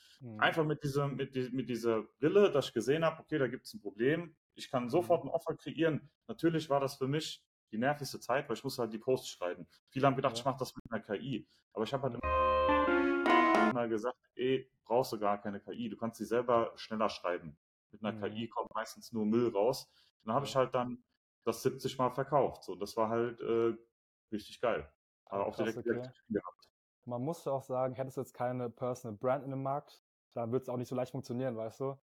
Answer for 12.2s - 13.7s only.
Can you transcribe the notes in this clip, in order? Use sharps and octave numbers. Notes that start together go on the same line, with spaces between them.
D2 C5 D#5
D4 D5 A5
C#4 F4
D#3 B3 E4 F4 D#5 F#5 C6
D#3 A3 F4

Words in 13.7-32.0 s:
immer gesagt, ey, brauchst du gar keine KI. Du kannst sie selber schneller schreiben. Mit einer mhm. KI kommt meistens nur Müll raus. Und dann habe ich halt dann das 70 Mal verkauft. So, das war halt äh, richtig geil. Aber auch direkt, okay. direkt gehabt. Man muss auch sagen, hättest du jetzt keine Personal Brand in dem Markt, dann wird es auch nicht so leicht funktionieren, weißt du?